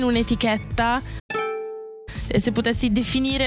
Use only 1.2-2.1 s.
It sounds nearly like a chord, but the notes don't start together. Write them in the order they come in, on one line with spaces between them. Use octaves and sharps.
A5 A4 G5